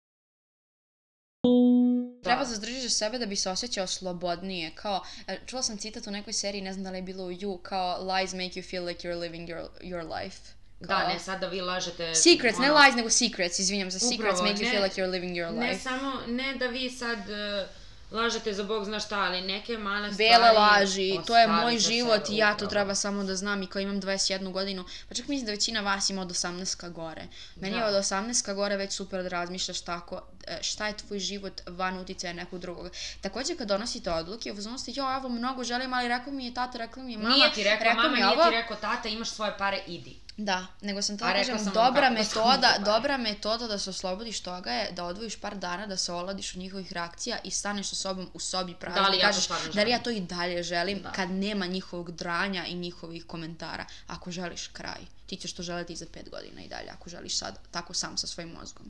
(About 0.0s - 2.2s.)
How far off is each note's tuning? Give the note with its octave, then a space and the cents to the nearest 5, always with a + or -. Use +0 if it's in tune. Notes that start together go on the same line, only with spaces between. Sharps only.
B3 -5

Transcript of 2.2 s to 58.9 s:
treba da zadržiš za sebe da bi se osjećao slobodnije. Kao, e, čula sam citat u nekoj seriji, ne znam da li je bilo u You, kao lies make you feel like you're living your, your life. Kao, Da, ne sad da vi lažete... Secrets, ne ono, lies, nego secrets, izvinjam se. Secrets Upravo, make you ne- feel like you're living your Ne life. samo, ne da vi sad uh, lažete za bog zna šta, ali neke male stvari... Bele laži, to je moj život i ja to treba samo da znam i kao imam 21 godinu, pa čak mislim da većina vas ima od 18 ka gore. Meni Da. je od 18 ka gore već super da razmišljaš tako e, šta je tvoj život van uticaja nekog drugog. Takođe kad donosite odluke, u ste, jo, ovo mnogo želim, ali rekao mi je tata, rekla mi je mama, Nije ti rekla, mama, mi nije je ovo. ti rekao, tata, imaš svoje pare, idi. Da, nego sam to kažem, sam dobra sam metoda, dobra metoda da se oslobodiš toga je da odvojiš par dana, da se oladiš od njihovih reakcija i staneš sa sobom u sobi prazni. Da li ja to kažeš, stvarno da li ja to i dalje želim Da. kad nema njihovog dranja i njihovih komentara. Ako želiš kraj, ti ćeš to želeti i za pet godina i dalje, ako želiš sad tako sam sa svojim mozgom.